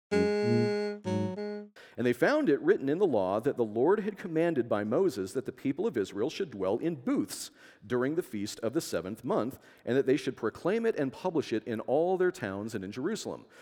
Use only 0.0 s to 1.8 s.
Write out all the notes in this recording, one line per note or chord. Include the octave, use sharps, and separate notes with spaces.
F#2 G#3
A#2
G#2 F#3
G#3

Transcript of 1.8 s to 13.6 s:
And they found it written in the law that the Lord had commanded by Moses that the people of Israel should dwell in booths during the feast of the seventh month, and that they should proclaim it and publish it in all their towns and in Jerusalem.